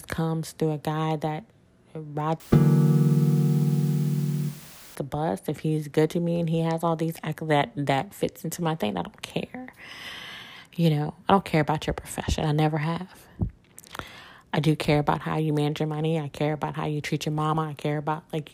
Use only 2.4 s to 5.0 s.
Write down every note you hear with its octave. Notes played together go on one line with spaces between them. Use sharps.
D3 E3 F#3 A#3